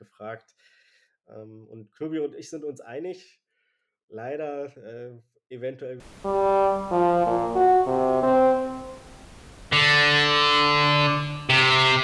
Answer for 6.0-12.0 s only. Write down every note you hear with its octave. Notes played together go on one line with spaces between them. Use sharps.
G3
F3
A#2
F#4
C3
C4
D3
C3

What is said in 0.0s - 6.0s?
gefragt. Ähm, und Knubi und ich sind uns einig. Leider äh, eventuell